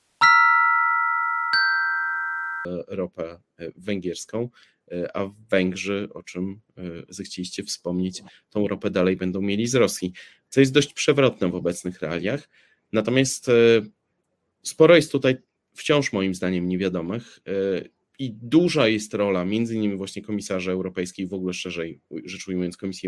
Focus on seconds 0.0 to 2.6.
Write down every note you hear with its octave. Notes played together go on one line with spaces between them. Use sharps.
A#5 E6 F6 B6
G6